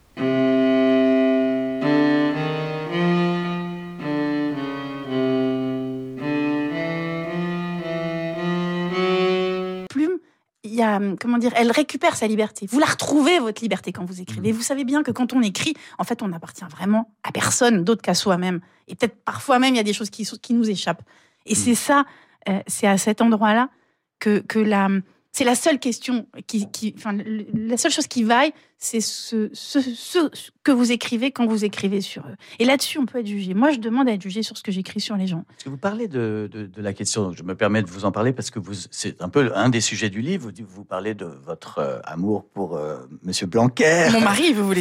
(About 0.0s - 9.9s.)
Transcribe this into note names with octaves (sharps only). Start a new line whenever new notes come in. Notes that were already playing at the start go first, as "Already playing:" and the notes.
C3
D3
D#3
F3
D3
C#3
C3
D3
E3
F3
E3
F3
F#3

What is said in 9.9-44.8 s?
plume, il y a, comment dire, elle récupère sa liberté. Vous la retrouvez, votre liberté, quand vous écrivez. Vous savez bien que quand on écrit, en fait, on n'appartient vraiment à personne d'autre qu'à soi-même. Et peut-être parfois même, il y a des choses qui, nous échappent. Et c'est ça, euh, c'est à cet endroit-là que, que la, c'est la seule question qui, qui enfin, la seule chose qui vaille, c'est ce, ce, ce que vous écrivez quand vous écrivez sur eux. Et là-dessus, on peut être jugé. Moi, je demande à être jugé sur ce que j'écris sur les gens. Parce que vous parlez de, de, de la question, donc je me permets de vous en parler parce que c'est un peu un des sujets du livre. Vous, parlez de votre euh, amour pour euh, Monsieur Blanquer. Mon mari, vous voulez